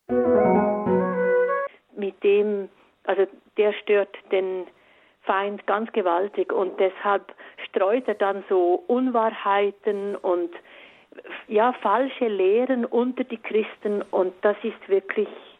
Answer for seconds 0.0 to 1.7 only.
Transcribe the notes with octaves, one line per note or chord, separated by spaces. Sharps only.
B3 F#4
B3 E4
G#3 E5
F#3 F#5
G#3 G#5
F#3 B4
C#5
B4
C#5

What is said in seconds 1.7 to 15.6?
mit dem, also der stört den Feind ganz gewaltig und deshalb streut er dann so Unwahrheiten und ja falsche Lehren unter die Christen und das ist wirklich